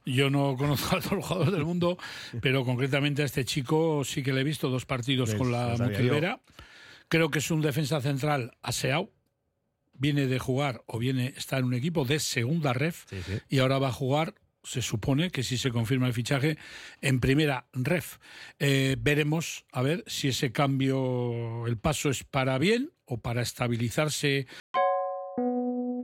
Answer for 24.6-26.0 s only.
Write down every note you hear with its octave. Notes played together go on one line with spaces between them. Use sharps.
C#5 F#5 C6
B3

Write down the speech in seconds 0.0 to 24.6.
Yo no conozco a todos los jugadores del mundo, pero concretamente a este chico sí que le he visto dos partidos Ves, con la sabía Mutilvera. Creo que es un defensa central aseado. Viene de jugar o viene está en un equipo de segunda ref Sí, sí. y ahora va a jugar. Se supone que si se confirma el fichaje en primera ref. Eh, veremos a ver si ese cambio, el paso es para bien o para estabilizarse